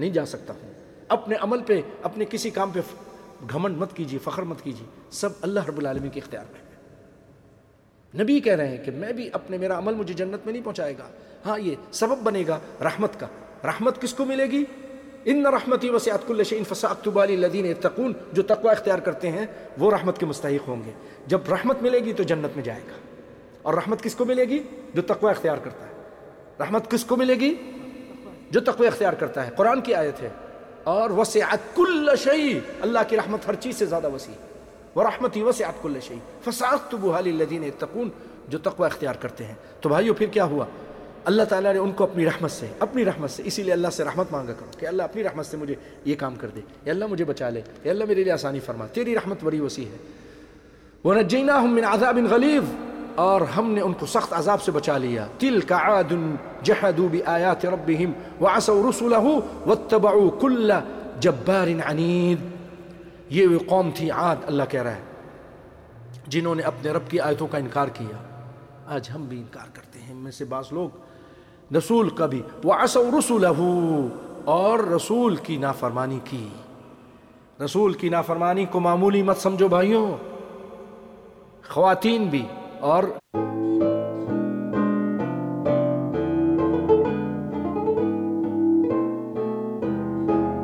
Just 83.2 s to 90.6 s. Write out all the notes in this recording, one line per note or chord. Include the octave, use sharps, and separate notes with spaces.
A2 E3 A3 C4 G#4
A2 E3 A3 C4 D5
B2 G#3 D4
B2 G#3 D4 C5
C3 F3 B3 D4
C3 F3 B3 D4 D5
E2 D3 F3
E2 D3 F3 C5
B4
A4
F2 D3 G#3 B3 D4 B4
F2 D3 G#3 B3 D4
F4
G#4
A4
G#2 E3 B3 D4 B4
G#2 E3 B3 D4
B4
B2 A3 C4 C5
B2 A3 C4
E2 C3 F3 G#3 B4
E2 C3 F3 G#3 G#4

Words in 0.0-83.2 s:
نہیں جا سکتا ہوں۔ اپنے عمل پہ، اپنے کسی کام پہ گھمنڈ مت کیجیے، فخر مت کیجیے۔ سب اللہ رب العالمین کے اختیار میں۔ نبی کہہ رہے ہیں کہ میں بھی اپنے میرا عمل مجھے جنت میں نہیں پہنچائے گا۔ ہاں یہ سبب بنے گا رحمت کا۔ رحمت کس کو ملے گی؟ ان رحمتی وسعت کل شيء فساكتب الذين يتقون جو تقوی اختیار کرتے ہیں، وہ رحمت کے مستحق ہوں گے۔ جب رحمت ملے گی تو جنت میں جائے گا۔ اور رحمت کس کو ملے گی؟ جو تقوی اختیار کرتا ہے۔ رحمت کس کو ملے گی؟ جو تقوی اختیار کرتا ہے۔ قرآن کی آیت ہے، اور وسعت کل شيء اللہ کی رحمت ہر چیز سے زیادہ وسیع۔ وہ رحمتی وسعت کل شيء. فساكتب الذين يتقون، جو تقوی اختیار کرتے ہیں. تو بھائیو، پھر کیا ہوا؟ اللہ تعالیٰ نے ان کو اپنی رحمت سے، اپنی رحمت سے، اسی لیے اللہ سے رحمت مانگا کرو کہ اللہ اپنی رحمت سے مجھے یہ کام کر دے، یا اللہ مجھے بچا لے، یا اللہ میرے لیے آسانی فرما۔ تیری رحمت بڑی وسیع ہے۔ وَنَجَّيْنَاهُمْ مِنْ عَذَابٍ غَلِيظٍ۔ اور ہم نے ان کو سخت عذاب سے بچا لیا۔ تِلْكَ عَادٌ جَحَدُوا بِآيَاتِ رَبِّهِمْ وَعَسَوْا رُسُلَهُ وَاتَّبَعُوا كُلَّ جَبَّارٍ عَنِيدٍ۔ یہ وہ قوم تھی عاد، اللہ کہہ رہا ہے، جنہوں نے اپنے رب کی آیتوں کا انکار کیا۔ آج ہم بھی انکار کرتے ہیں میں سے بعض لوگ رسول کا بھی وہ رسول اور رسول کی نافرمانی کی۔ رسول کی نافرمانی کو معمولی مت سمجھو بھائیوں، خواتین بھی اور